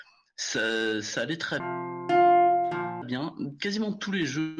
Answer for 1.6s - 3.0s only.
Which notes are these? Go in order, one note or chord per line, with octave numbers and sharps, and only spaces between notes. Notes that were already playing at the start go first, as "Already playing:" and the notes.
Already playing: C3 F3
F4
A#2 F3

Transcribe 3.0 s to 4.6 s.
bien. Quasiment tous les jeux